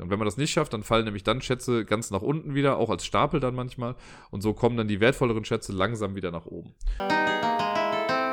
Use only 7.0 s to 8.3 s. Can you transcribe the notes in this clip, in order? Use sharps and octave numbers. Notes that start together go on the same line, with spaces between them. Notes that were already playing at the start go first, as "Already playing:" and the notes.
Already playing: G3 B3
D#4
G#4
A#3
G#3
E4
A4
C4